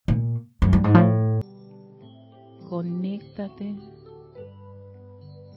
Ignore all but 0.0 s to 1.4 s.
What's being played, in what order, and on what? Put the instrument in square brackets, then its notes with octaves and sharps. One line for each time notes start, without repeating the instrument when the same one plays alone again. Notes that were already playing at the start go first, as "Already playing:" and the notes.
[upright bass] A#2
F#2
G2
G#2
[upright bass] A2 [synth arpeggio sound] F3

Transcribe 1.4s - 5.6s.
Conéctate